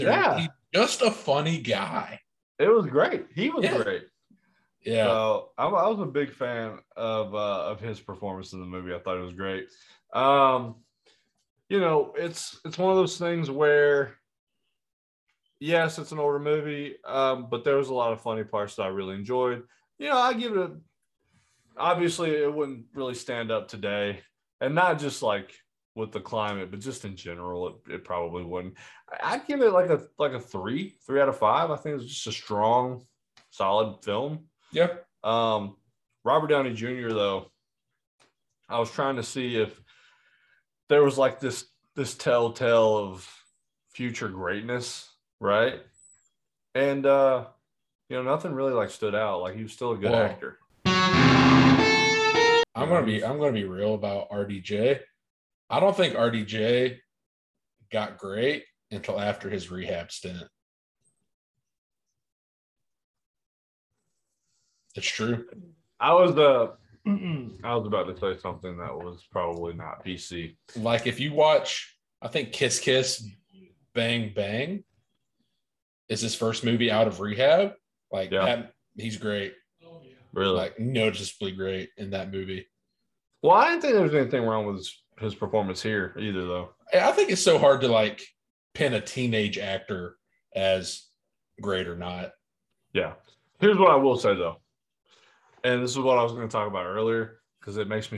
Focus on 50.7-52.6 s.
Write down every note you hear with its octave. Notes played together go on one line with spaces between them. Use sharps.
F#3
E2 C3
A4
A#4